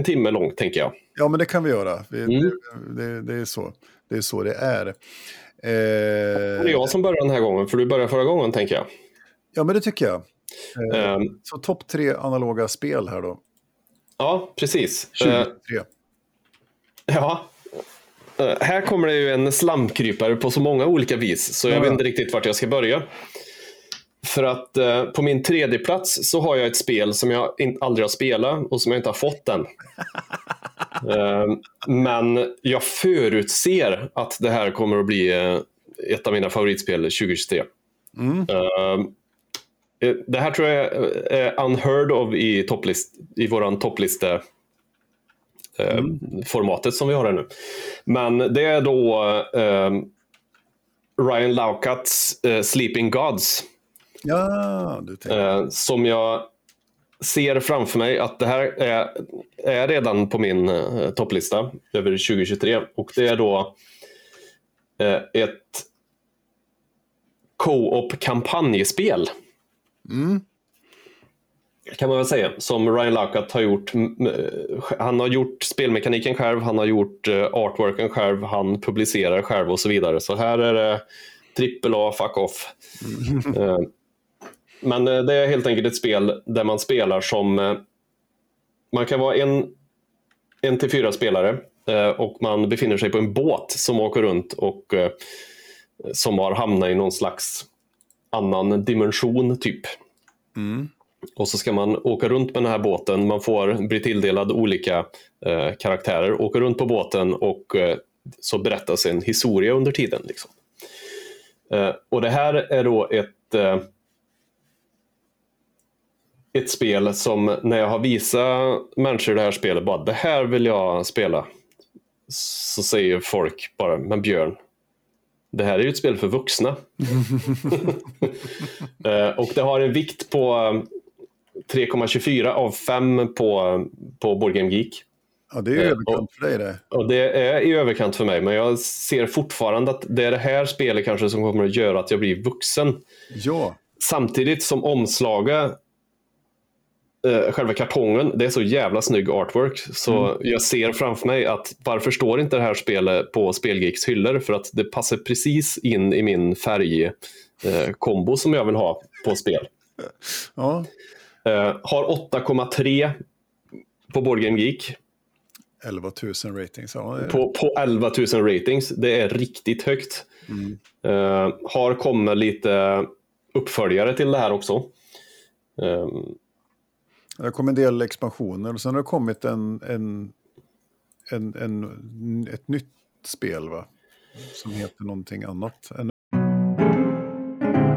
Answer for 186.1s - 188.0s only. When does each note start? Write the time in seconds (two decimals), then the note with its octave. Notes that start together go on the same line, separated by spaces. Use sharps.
186.33 B2 F#3 B3
186.78 E3 G3 A3 C#4 G#4 A4
186.96 C4
187.61 G#3 C#4 D4
187.74 A#2 D3 G#3 C4 E4 G4